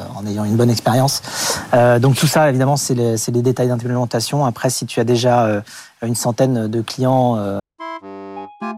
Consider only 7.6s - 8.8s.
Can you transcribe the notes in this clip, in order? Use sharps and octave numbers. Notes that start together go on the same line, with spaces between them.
E4 C6
G2
G#5
A3 F4 G4 G#5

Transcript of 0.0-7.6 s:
en ayant une bonne expérience. Donc tout ça, évidemment, c'est les, les, détails d'implémentation. Après, si tu as déjà une centaine de clients,